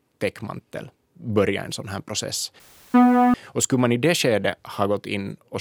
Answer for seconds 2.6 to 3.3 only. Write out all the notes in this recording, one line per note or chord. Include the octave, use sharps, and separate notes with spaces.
B3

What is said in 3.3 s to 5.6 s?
Och skulle man i det skedet ha gått in och